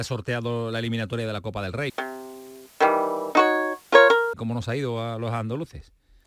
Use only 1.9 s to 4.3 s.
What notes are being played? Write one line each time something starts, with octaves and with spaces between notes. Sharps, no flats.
C3
D#3 E3 G3
D#4 F#4 C#5
F4 A#4 C#5
A#4